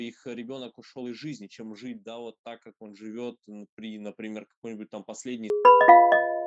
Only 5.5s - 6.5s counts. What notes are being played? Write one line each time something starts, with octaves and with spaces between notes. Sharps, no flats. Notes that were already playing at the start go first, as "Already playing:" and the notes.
Already playing: G#4
B4 B5
D#5
F4 F5
D#5